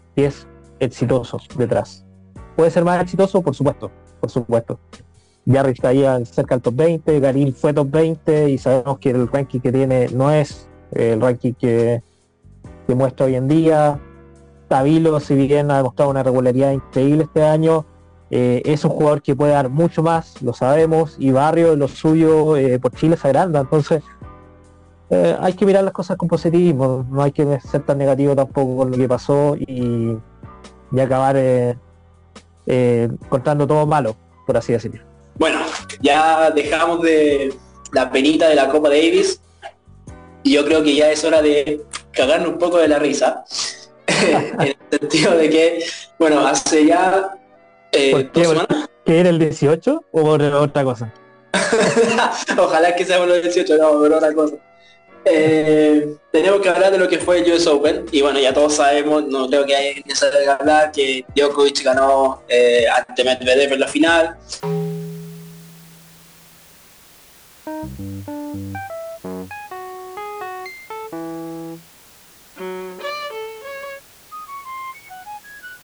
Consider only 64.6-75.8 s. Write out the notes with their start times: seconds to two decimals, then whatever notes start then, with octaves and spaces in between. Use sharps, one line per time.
64.63 E3 G#4 G5 A#5 B5
67.67 D#4
67.83 C2
67.99 G2
68.28 D4
68.54 G2
68.75 G5
68.90 E5
69.24 F#2
69.51 G#5
69.71 F#4
70.17 G#4
70.41 F#4
70.66 C7
70.90 A4
71.12 E3
72.56 F#3
73.01 D5
73.33 A4
73.64 C#5
74.31 D#6
74.47 C#6
74.64 C6
74.94 C#7
75.09 F#5
75.25 G#5
75.44 G#6
75.62 F#6